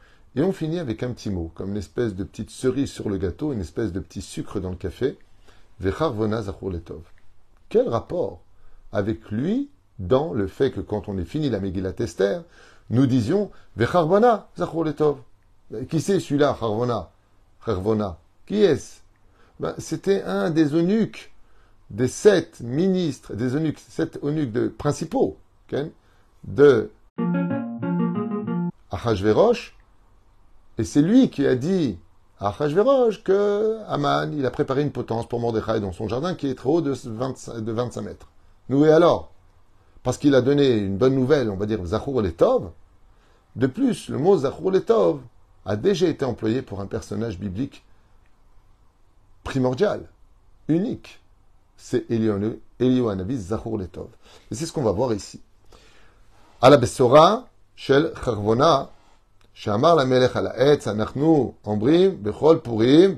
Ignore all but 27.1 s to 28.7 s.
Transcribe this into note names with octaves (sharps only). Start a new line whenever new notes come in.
F3 A#3
C#4
A#2 C#4
F3 C#4
A#3
A#2 G#3
G#3
F3 A#3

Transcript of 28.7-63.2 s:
Achashverosh. Et c'est lui qui a dit à Achashverosh que Aman, il a préparé une potence pour Mordechai dans son jardin qui est trop haut de 25, de 25 mètres. Nous et alors? Parce qu'il a donné une bonne nouvelle, on va dire Zachur Letov. De plus, le mot Zachur Letov a déjà été employé pour un personnage biblique primordial, unique. C'est Elioanavi Zachur Letov. Et c'est ce qu'on va voir ici. À la Bessora, Shel Charvona, שאמר למלך על העץ, אנחנו אומרים בכל פורים,